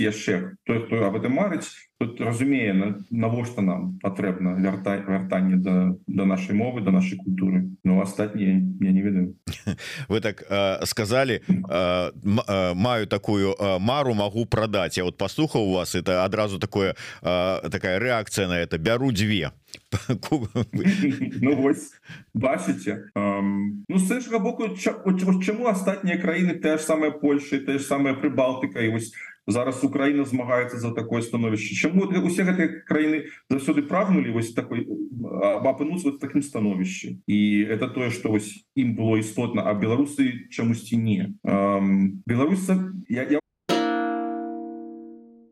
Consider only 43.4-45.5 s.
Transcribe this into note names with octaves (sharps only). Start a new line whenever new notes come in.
A#3 D4 E4